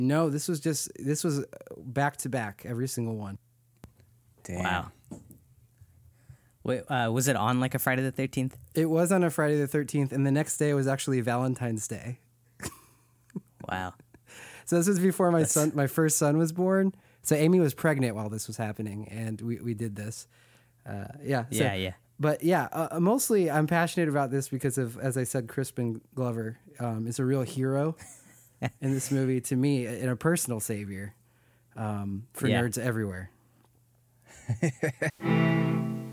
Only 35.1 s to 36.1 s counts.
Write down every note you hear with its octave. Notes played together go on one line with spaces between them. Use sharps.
C3 E3 A3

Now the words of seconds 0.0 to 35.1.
No, this was just this was back to back every single one. Damn. Wow. Wait, uh, was it on like a Friday the Thirteenth? It was on a Friday the 13th, and the next day was actually Valentine's Day. Wow. So this was before my son, my first son was born. So Amy was pregnant while this was happening, and we, we did this. Uh, yeah. so- Yeah, yeah. But yeah, uh, mostly I'm passionate about this because of, as I said, Crispin Glover um, is a real hero in this movie to me, and a personal savior um, for Yeah. nerds everywhere.